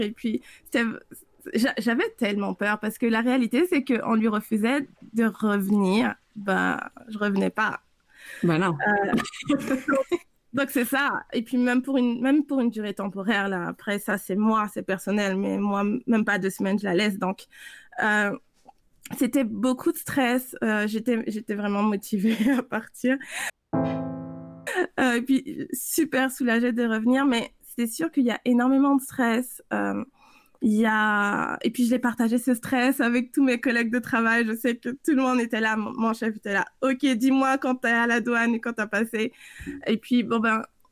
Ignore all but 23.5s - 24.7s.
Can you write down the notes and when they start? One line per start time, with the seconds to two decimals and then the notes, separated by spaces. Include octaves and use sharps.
23.73 A2 E3 C4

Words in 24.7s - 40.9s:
Euh, et puis super soulagée de revenir, mais c'est sûr qu'il y a énormément de stress. Euh, il y a et puis je l'ai partagé ce stress avec tous mes collègues de travail. Je sais que tout le monde était là, mon chef était là. Ok, dis-moi quand t'es à la douane et quand t'as passé. Et puis bon ben